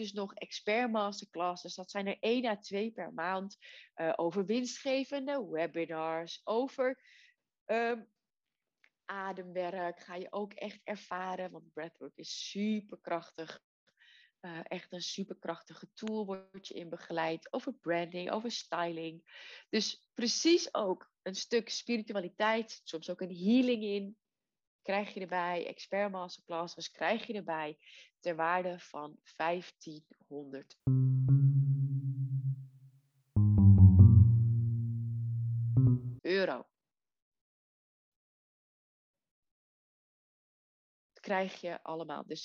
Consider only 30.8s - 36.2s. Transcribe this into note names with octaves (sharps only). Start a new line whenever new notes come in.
C3
C#3
G#2
G2
F#2
A#2
C3
B2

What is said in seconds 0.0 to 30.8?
dus nog expert masterclasses. Dat zijn er 1 à 2 per maand uh, over winstgevende webinars, over Ehm, ademwerk ga je ook echt ervaren, want breathwork is superkrachtig. Uh, echt een superkrachtige tool word je in begeleid over branding, over styling. Dus precies ook een stuk spiritualiteit, soms ook een healing in, krijg je erbij. Expert masterclasses krijg je erbij ter waarde van 1500